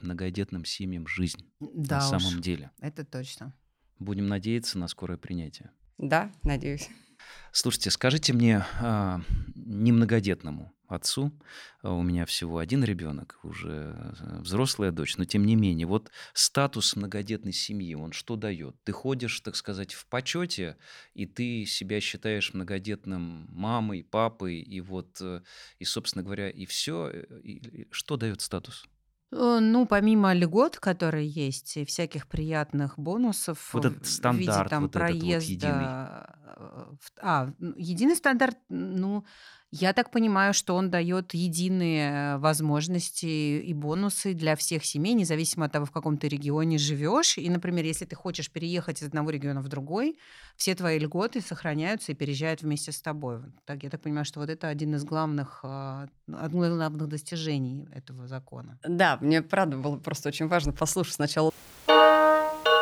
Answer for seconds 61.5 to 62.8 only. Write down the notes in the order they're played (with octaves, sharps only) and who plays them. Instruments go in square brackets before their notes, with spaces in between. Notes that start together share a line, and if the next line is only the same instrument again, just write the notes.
[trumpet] D#4 [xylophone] A#4 D#5 G#5 C#6 F#6
[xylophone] A#4 D#5 G#5 C#6 F#6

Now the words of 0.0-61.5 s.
многодетным семьям жизнь да на уж, самом деле. Это точно. Будем надеяться на скорое принятие. Да, надеюсь. Слушайте, скажите мне, а, немногодетному отцу, а у меня всего один ребенок, уже э, взрослая дочь, но тем не менее, вот статус многодетной семьи, он что дает? Ты ходишь, так сказать, в почете, и ты себя считаешь многодетным мамой, папой, и вот, э, и, собственно говоря, и все. Э, и, что дает статус? Э, ну, помимо льгот, которые есть, и всяких приятных бонусов вот этот стандарт, в виде там, вот проезда. Этот вот единый. А, единый стандарт, ну, я так понимаю, что он дает единые возможности и бонусы для всех семей, независимо от того, в каком ты регионе живешь. И, например, если ты хочешь переехать из одного региона в другой, все твои льготы сохраняются и переезжают вместе с тобой. Так, я так понимаю, что вот это один из главных, а, одно из главных достижений этого закона. Да, мне правда было просто очень важно послушать сначала